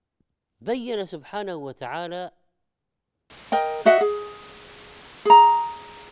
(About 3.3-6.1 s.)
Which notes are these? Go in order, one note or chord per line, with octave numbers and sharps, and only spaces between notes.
A#4 D#5 G5
F#4 D#5 E5 F#5
G#4
G#4 A#5